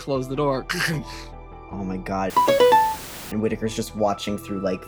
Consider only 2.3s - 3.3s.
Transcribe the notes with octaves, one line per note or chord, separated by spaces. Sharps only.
B5
C#5
B4
A5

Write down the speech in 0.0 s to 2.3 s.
close the door. Oh my god.